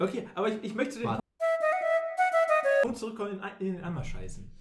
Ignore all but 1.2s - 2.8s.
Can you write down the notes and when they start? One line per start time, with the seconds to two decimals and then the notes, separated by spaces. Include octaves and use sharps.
1.41 E5
1.61 D#5
1.73 F#5
1.82 E5
2.18 F#5
2.33 E5
2.49 D#5
2.64 C#5